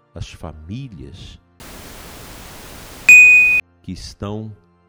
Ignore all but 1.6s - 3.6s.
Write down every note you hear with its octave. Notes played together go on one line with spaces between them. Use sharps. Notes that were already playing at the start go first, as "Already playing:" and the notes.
D#7